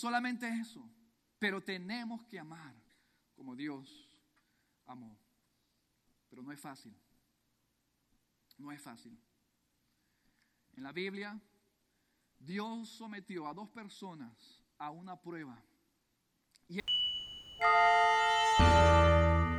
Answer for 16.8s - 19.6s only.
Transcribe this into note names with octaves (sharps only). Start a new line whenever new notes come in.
F#7
A4 F5 D#6 A#6 C7
E2 D5